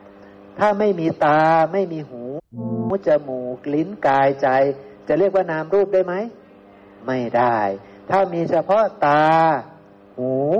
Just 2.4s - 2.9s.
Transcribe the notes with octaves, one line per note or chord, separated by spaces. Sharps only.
A#2 F3 A3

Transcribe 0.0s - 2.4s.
ถ้าไม่มีตาไม่มีหู